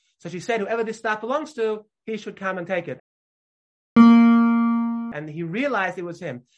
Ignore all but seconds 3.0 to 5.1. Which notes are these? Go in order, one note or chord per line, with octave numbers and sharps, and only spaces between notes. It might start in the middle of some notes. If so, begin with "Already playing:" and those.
A#3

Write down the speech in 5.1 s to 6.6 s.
And he realized it was him.